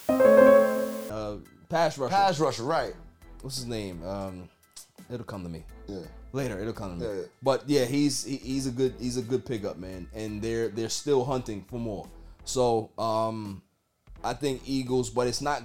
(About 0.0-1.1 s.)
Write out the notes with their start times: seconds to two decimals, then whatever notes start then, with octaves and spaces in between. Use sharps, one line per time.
0.09 C4 D#5
0.20 C5
0.24 A3 C#5
0.37 C4 C5
0.46 C#5